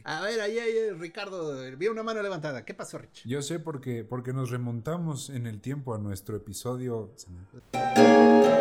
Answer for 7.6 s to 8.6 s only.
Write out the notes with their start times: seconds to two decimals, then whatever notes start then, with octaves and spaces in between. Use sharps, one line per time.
7.73 C4 G5
7.96 A#3 D#4 G#4 C#5
8.42 E3 C4 C#5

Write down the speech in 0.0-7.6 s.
A ver, ahí, ahí, Ricardo, vi una mano levantada. ¿Qué pasó, Rich? Yo sé porque, porque nos remontamos en el tiempo a nuestro episodio